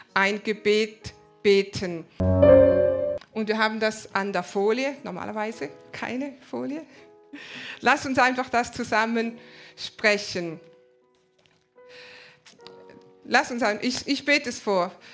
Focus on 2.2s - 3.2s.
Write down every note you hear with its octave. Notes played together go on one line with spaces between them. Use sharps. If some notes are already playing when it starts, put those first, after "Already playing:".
Already playing: F#2 F#3
D5
C5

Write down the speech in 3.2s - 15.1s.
Und wir haben das an der Folie, normalerweise keine Folie. Lass uns einfach das zusammen sprechen. Lass uns, ich, ich bete es vor.